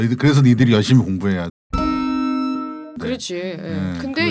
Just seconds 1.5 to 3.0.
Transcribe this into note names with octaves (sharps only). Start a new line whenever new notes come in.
C4 D#4 A#4 E6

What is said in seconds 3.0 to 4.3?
그렇지. 예. 네, 근데.